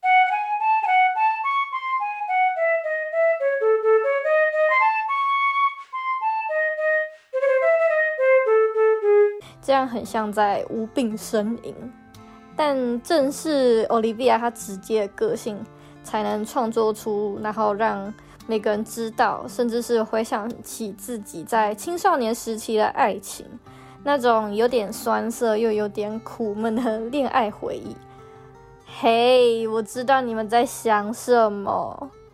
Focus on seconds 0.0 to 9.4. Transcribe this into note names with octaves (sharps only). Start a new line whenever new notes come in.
F#5
F#5
G#5
A5
G#5
F#5
A5
C#6
C6
G#5
F#5
E5
D#5
E5
C#5
A4
A4
C#5
D#5
D#5
C6
A5
C#6
C6
A5
D#5
D#5
C5
C#5
C5
E5
E5
D#5
C5
A4
A4
G#4